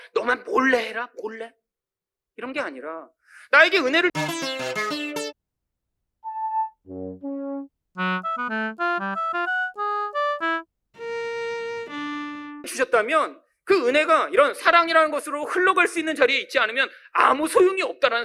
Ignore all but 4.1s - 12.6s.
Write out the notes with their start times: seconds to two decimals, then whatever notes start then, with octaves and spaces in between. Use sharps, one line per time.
4.15 D3
4.28 E4
4.42 C4
4.59 B2
4.75 G#3
4.90 D4
5.16 A4
6.26 A5
6.88 F#2
7.24 C#4
7.98 F#3
8.24 E5
8.37 B3
8.49 A3
8.79 F4
8.99 G3
9.16 E5
9.33 F4
9.47 F#5
9.78 G#4
10.15 D5
10.41 E4
10.98 A#4
11.91 D4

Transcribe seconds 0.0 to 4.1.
너만 몰래 해라, 몰래. 이런 게 아니라 나에게 은혜를